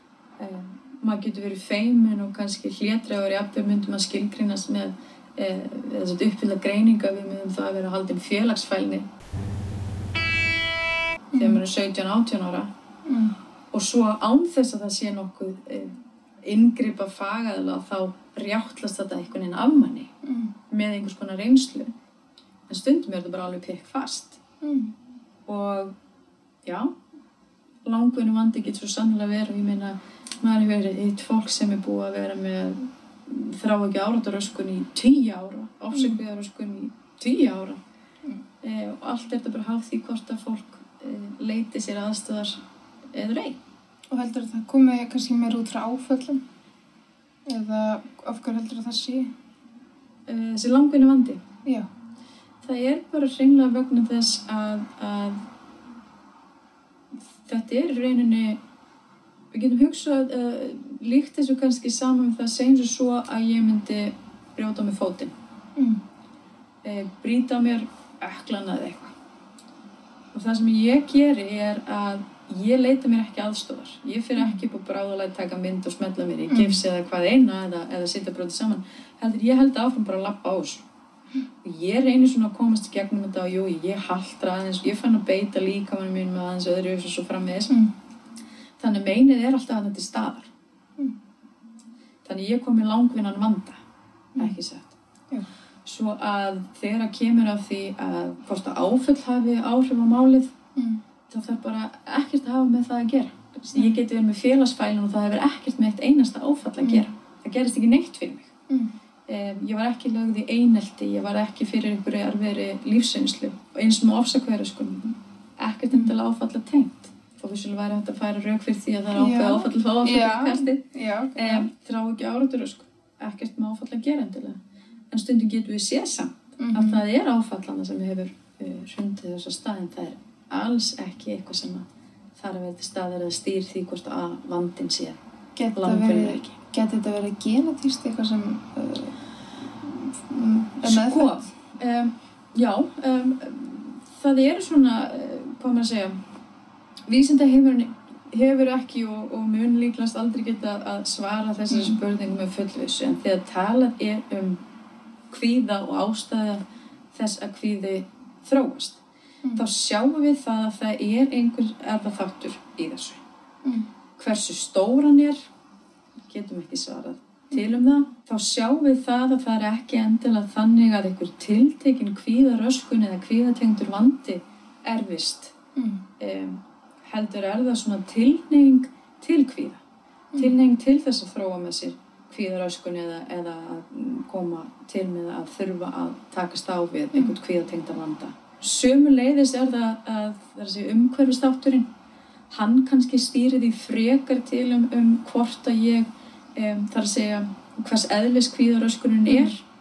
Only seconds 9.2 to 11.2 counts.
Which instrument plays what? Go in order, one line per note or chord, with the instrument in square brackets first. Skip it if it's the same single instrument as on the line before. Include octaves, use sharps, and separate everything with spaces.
[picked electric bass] F#2 A2 G3
[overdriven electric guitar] E4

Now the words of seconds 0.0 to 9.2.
um, maður getur verið feimin og kannski hlétræður í aftur myndum að skilgrínast með eh, uppfylla greininga við myndum það að vera haldin félagsfælni